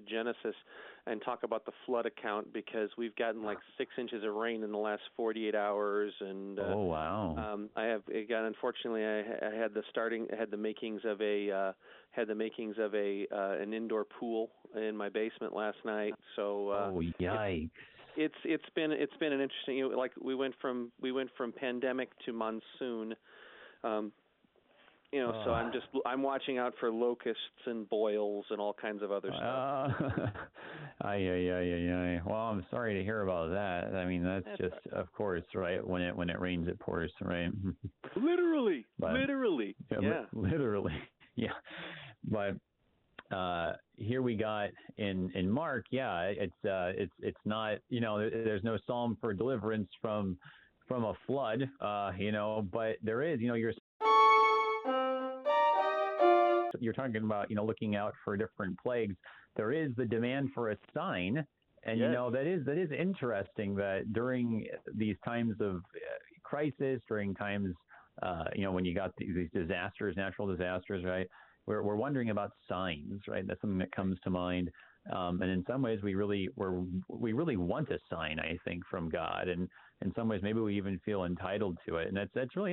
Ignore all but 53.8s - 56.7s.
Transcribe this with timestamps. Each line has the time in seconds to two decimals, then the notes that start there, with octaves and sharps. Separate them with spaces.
54.01 A4 C#6
54.85 C4
55.45 D5 A#5
55.76 G4 D#5
56.18 F4 D5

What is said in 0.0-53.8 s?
Genesis and talk about the flood account because we've gotten like six inches of rain in the last 48 hours and uh, oh wow! Um, I have again. Unfortunately, I, I had the starting. I had the makings of a uh, had the makings of a uh, an indoor pool in my basement last night. So uh, oh yikes! It, it's it's been it's been an interesting. You know, like we went from we went from pandemic to monsoon. Um, you know, so I'm just I'm watching out for locusts and boils and all kinds of other stuff. Uh, ay, ay, ay, ay. Well, I'm sorry to hear about that. I mean, that's, that's just, right. of course, right. When it when it rains, it pours, right? literally, but, literally, yeah, yeah. Li- literally, yeah. But uh here we got in in Mark, yeah, it's uh it's it's not you know there's no psalm for deliverance from from a flood, uh, you know, but there is, you know, you're